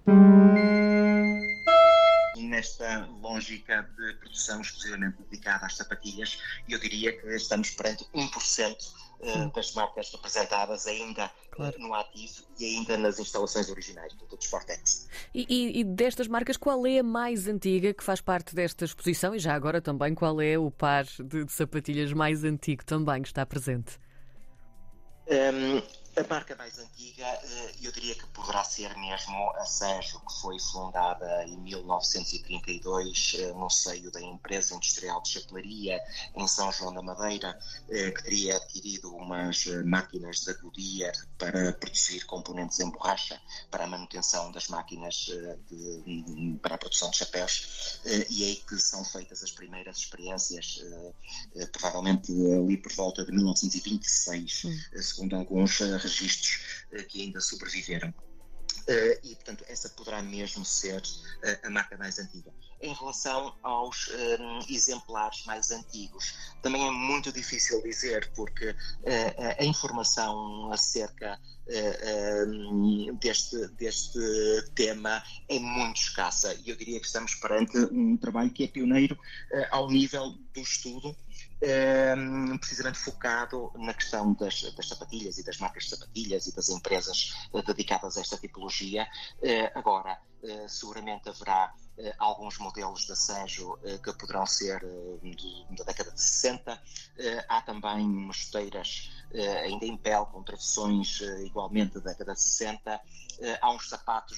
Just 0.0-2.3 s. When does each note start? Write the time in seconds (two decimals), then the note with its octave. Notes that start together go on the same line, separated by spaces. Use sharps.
0.07 G3 G#3
0.56 C7
1.67 E5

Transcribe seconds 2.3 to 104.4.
nesta lógica de produção exclusivamente dedicada às sapatilhas, eu diria que estamos perante 1% eh, das marcas representadas ainda claro. no ativo e ainda nas instalações originais do Sportex. E, e, e, destas marcas, qual é a mais antiga que faz parte desta exposição? E já agora também, qual é o par de, de sapatilhas mais antigo também que está presente? Um, A marca mais antiga, eh, eu diria que poderá ser mesmo a Sanjo, que foi fundada em 1932 eh, no seio da empresa industrial de chapelaria em São João da Madeira, eh, que teria adquirido umas máquinas da Goodyear para produzir componentes em borracha para a manutenção das máquinas de, para a produção de chapéus, e é aí que são feitas as primeiras experiências, provavelmente ali por volta de 1926, hum. segundo alguns registros eh, que ainda sobreviveram. Uh, e, portanto, essa poderá mesmo ser uh, a marca mais antiga. Em relação aos exemplares mais antigos, também é muito difícil dizer, porque a informação acerca deste, deste tema é muito escassa. E eu diria que estamos perante um trabalho que é pioneiro ao nível do estudo Ehm, precisamente focado na questão das, das, sapatilhas e das marcas de sapatilhas e das empresas eh, dedicadas a esta tipologia. Eh, agora, eh, seguramente haverá alguns modelos da Sanjo que poderão ser da década de 60. há também mosteiras ainda em pele, com travessões igualmente da década de 60. há uns sapatos